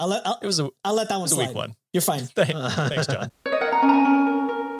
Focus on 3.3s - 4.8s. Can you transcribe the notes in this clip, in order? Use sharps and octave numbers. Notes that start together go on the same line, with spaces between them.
C#5
D#5
A#4 F#5
A#5
C#4 G#5
A#5
G#5
C#4
A#4
A#4